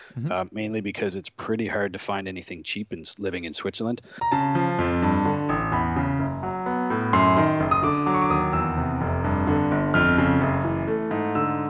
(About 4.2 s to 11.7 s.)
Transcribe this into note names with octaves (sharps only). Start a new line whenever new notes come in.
A#5
C#3 A5
F3
F2
G2
D3
A1
E2 B5
C#3
F#1
F#3
B3
A2
F#2 C6
D#3
F#1
D#6
D3 D6
F#3 D6
C#6
D6
D#2 D#6
E2 E6
C3
F1
G2
D3
G1
F2 F6
C#3
F#1
E3
A3
G#2
D3 E6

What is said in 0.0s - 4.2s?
Mhm. uh, mainly because it's pretty hard to find anything cheap in living in switzerland